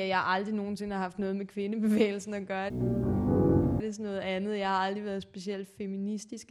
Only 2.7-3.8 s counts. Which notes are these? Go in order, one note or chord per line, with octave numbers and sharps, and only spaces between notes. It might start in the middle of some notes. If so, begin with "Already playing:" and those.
Already playing: B1
A#2 G3
G1
F#2 C#3 E3 B3
A#1